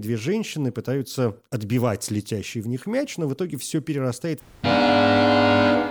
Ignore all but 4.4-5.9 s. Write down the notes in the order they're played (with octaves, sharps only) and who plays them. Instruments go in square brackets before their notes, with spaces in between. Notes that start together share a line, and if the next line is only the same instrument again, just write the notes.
[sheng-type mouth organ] B3 D4 F5 [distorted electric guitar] D#4 G#4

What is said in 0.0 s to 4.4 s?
две женщины пытаются отбивать летящий в них мяч, но в итоге все перерастает